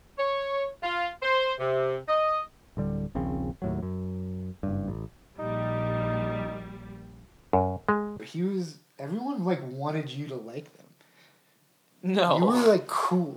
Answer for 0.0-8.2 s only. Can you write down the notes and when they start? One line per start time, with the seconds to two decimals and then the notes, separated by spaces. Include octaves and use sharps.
0.18 C#5
0.83 F4
1.23 C5
1.59 C3
2.08 D#5
2.77 D1 D3 G3
3.15 D#1 A#1 C#3 C4
3.62 D#2 A2 F#3
3.82 F#2
4.63 F#1 G2
4.88 A1
5.39 A#1 G3 D#4
7.53 F#2
7.89 G#3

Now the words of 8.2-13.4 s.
He was. Everyone like wanted you to like them. No, You were like cool.